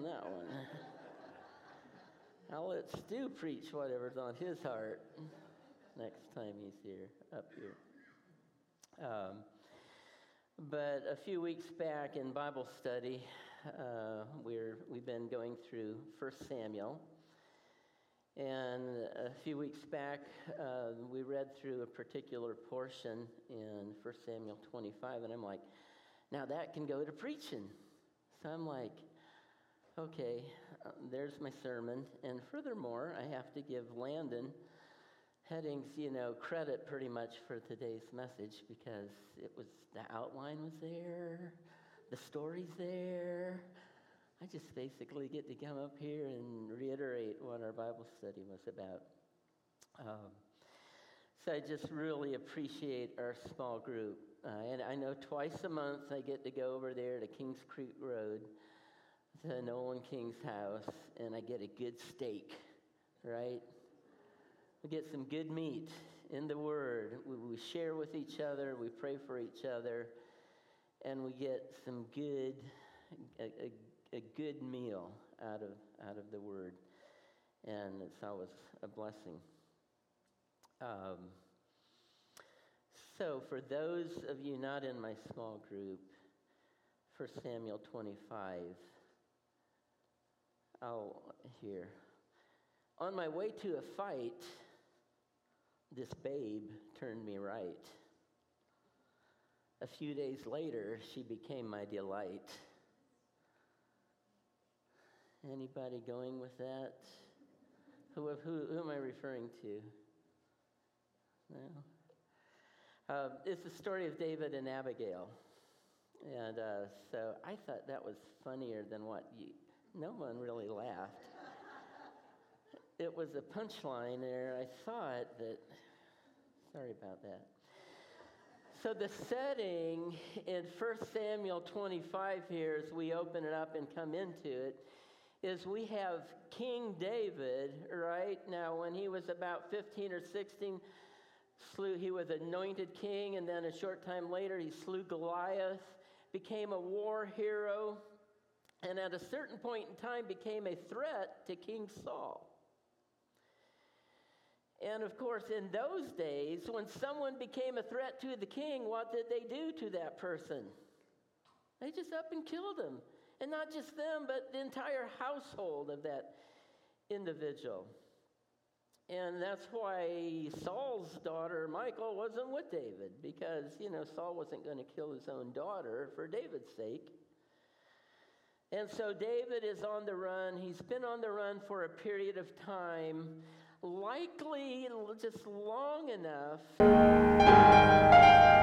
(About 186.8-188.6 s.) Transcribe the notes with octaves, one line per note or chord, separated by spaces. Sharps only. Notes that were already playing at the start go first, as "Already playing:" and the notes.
Already playing: D#2 D#3 G#3 G5
G5
G#2 D#3 G3 G#5
G5
F5
G5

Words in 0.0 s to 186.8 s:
that one. I'll let Stu preach whatever's on his heart next time he's here, up here. Um, but a few weeks back in Bible study, uh, we're, we've been going through 1 Samuel. And a few weeks back, uh, we read through a particular portion in 1 Samuel 25, and I'm like, now that can go to preaching. So I'm like, okay, uh, there's my sermon. And furthermore, I have to give Landon headings, you know, credit pretty much for today's message because it was the outline was there, the story's there. I just basically get to come up here and reiterate what our Bible study was about. Um, so I just really appreciate our small group. Uh, and I know twice a month I get to go over there to Kings Creek Road to Nolan King's house and I get a good steak, right? We get some good meat in the Word. We, we share with each other. We pray for each other. And we get some good, a, a, a good meal out of, out of the Word. And it's always a blessing. Um, so, for those of you not in my small group, for Samuel 25, I'll hear. On my way to a fight, this babe turned me right. A few days later, she became my delight. Anybody going with that? Who, who, who am I referring to? No? Uh, it's the story of David and Abigail. And uh, so I thought that was funnier than what you, no one really laughed it was a punchline there. I thought that, sorry about that. So, the setting in 1 Samuel 25 here, as we open it up and come into it, is we have King David, right? Now, when he was about 15 or 16, slew, he was anointed king, and then a short time later, he slew Goliath, became a war hero, and at a certain point in time, became a threat to King Saul. And of course, in those days, when someone became a threat to the king, what did they do to that person? They just up and killed him. And not just them, but the entire household of that individual. And that's why Saul's daughter, Michal, wasn't with David, because, you know, Saul wasn't going to kill his own daughter for David's sake. And so David is on the run. He's been on the run for a period of time likely just long enough